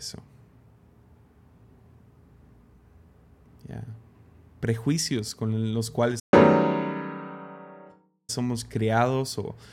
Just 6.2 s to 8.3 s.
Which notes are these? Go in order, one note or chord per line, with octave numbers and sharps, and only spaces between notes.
D#3 F#3 G3 A3 C#4 B4